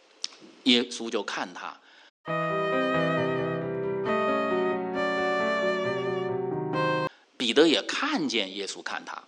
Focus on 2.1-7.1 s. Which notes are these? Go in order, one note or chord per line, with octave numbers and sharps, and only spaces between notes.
E3 D#5
G3
C4
E3
C3
E3
G3
G3
A3 D#5
C#4
F#3
F#3
C#4 D5
F#4
A3
F#3
C3
F#3
C3
D#3
D#3 C5